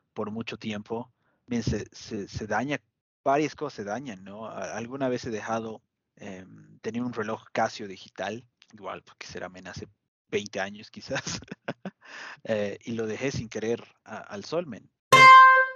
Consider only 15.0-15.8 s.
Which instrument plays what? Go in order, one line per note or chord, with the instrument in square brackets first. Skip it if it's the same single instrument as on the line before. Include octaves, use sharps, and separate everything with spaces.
[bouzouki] C5